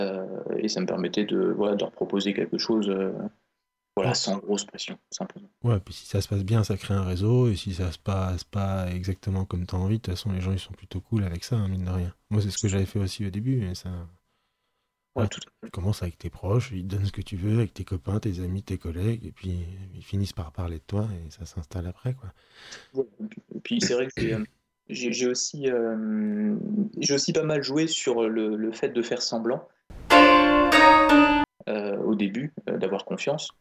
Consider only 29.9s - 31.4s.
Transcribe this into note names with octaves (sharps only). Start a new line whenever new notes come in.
D4 F4 C5 C#5
D#4 C#5 A#5 D#6
D4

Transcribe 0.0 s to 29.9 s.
et ça me permettait de voilà de leur proposer quelque chose voilà, sans grosse pression, simplement. Ouais, puis si ça se passe bien, ça crée un réseau, et si ça se passe pas exactement comme tu as envie, de toute façon, les gens, ils sont plutôt cool avec ça, hein, mine de rien. Moi, c'est ce que j'avais fait aussi au début, mais ça... Ouais, tout tu commences avec tes proches, ils te donnent ce que tu veux, avec tes copains, tes amis, tes collègues, et puis ils finissent par parler de toi, et ça s'installe après, quoi. et puis c'est vrai que j'ai aussi, euh, aussi pas mal joué sur le, le fait de faire semblant